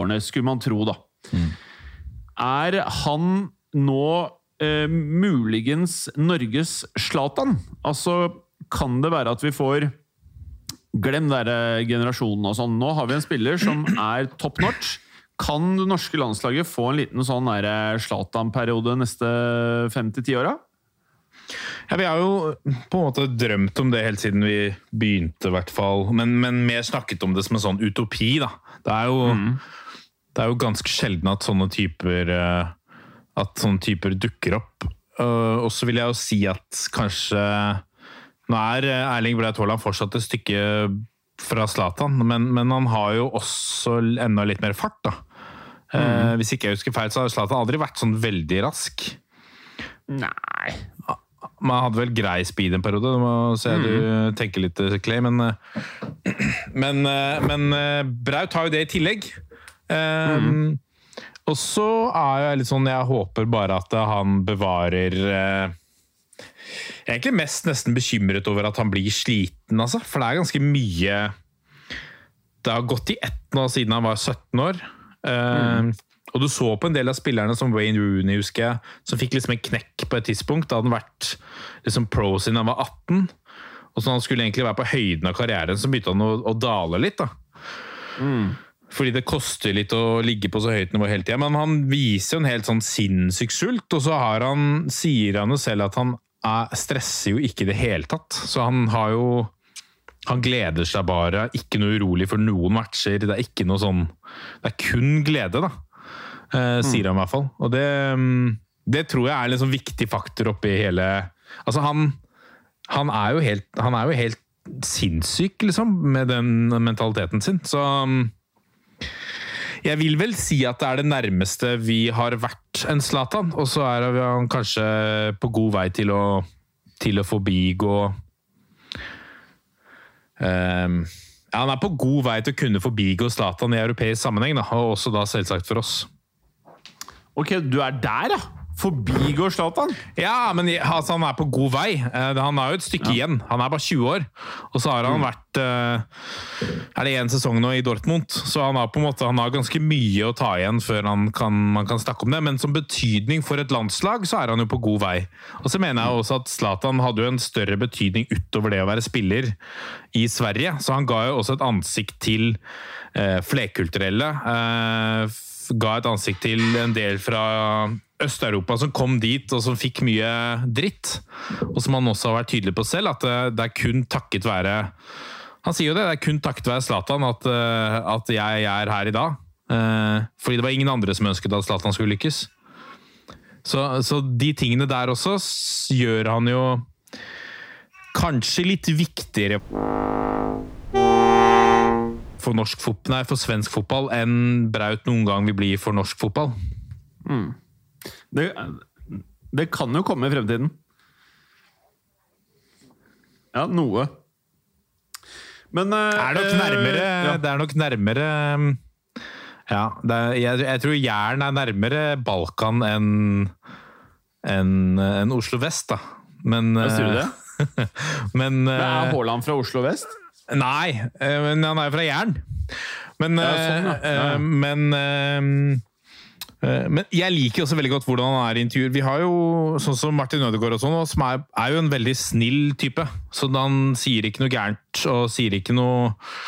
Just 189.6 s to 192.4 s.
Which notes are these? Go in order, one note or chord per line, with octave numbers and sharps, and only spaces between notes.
G#1
A#2 G4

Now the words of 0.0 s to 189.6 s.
årene, skulle man tro, da. Er han nå eh, muligens Norges Zlatan? Altså, kan det være at vi får Glem den der generasjonen og sånn. Nå har vi en spiller som er top notch. Kan det norske landslaget få en liten sånn der Zlatan-periode neste fem til ti åra? Ja, vi har jo på en måte drømt om det helt siden vi begynte, i hvert fall. Men, men mer snakket om det som en sånn utopi, da. Det er jo, det er jo ganske sjelden at sånne typer eh, At sånne typer dukker opp. Eh, Og så vil jeg jo si at kanskje Nå er eh, Erling Braut Haaland fortsatt et stykke fra Zlatan, men, men han har jo også enda litt mer fart, da. Eh, Hvis ikke jeg husker feil, så har Zlatan aldri vært sånn veldig rask. Nei Man hadde vel grei speed en periode, du må se du tenker litt, Clay, men Men, men Braut har jo det i tillegg. Eh, Og så er jeg litt sånn Jeg håper bare at han bevarer eh, Jeg er egentlig mest nesten bekymret over at han blir sliten, altså. For det er ganske mye Det har gått i ett nå siden han var 17 år. Eh, Og du så på en del av spillerne, som Wayne Rooney, husker jeg, som fikk liksom en knekk på et tidspunkt. Da hadde han vært liksom pro siden han var 18. Og så han skulle egentlig være på høyden av karrieren, så begynte han å, å dale litt. da. Fordi det koster litt å ligge på så høyt nivå hele tida. Men han viser jo en helt sånn sinnssyk sult, og så har han, sier han jo selv at han er, stresser jo ikke i det hele tatt. Så han har jo Han gleder seg bare, ikke noe urolig for noen matcher. Det er ikke noe sånn Det er kun glede, da. Eh, sier han i hvert fall. Og det, mm, det tror jeg er en liksom viktig faktor oppi hele Altså, han, han er jo helt Han er jo helt sinnssyk, liksom, med den mentaliteten sin. Så mm, jeg vil vel si at det er det nærmeste vi har vært en Zlatan, og så er han kanskje på god vei til å, til å forbigå um, ja, Han er på god vei til å kunne forbigå Zlatan i europeisk sammenheng, da, og også da selvsagt for oss. Ok, du er der, ja! Forbigår Zlatan? Ja, men altså, han er på god vei. Eh, Han har jo et stykke igjen. Han er bare 20 år. Og så har han vært eh, Er det én sesong nå i Dortmund? Så han har på en måte, han har ganske mye å ta igjen før han kan, man kan snakke om det. Men som betydning for et landslag, så er han jo på god vei. Og så mener jeg også at Zlatan hadde jo en større betydning utover det å være spiller i Sverige. Så han ga jo også et ansikt til eh, flerkulturelle. Eh, ga et ansikt til en del fra Øst-Europa som kom dit og som fikk mye dritt. Og som han også har vært tydelig på selv, at eh, det er kun takket være Han sier jo det, det er kun takket være Zlatan at, eh, at jeg er her i dag. Eh, Fordi det var ingen andre som ønsket at Zlatan skulle lykkes. Så, så de tingene der også gjør han jo kanskje litt viktigere